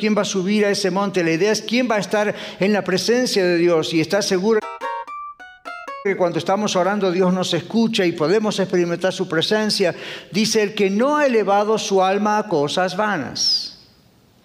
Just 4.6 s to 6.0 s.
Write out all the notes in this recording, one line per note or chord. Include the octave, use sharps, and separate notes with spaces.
G4 A#4 E5
A#4 C5 C#5 A#5
D6
F#5
E5 F5
C#5